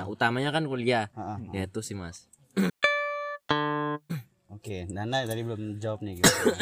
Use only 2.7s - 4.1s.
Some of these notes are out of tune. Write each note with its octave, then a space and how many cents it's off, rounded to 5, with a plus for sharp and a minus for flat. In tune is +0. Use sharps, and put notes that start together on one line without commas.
D5 -15
D3 +20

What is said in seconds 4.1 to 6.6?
Oke, Nanda tadi belum jawab nih. Gimana?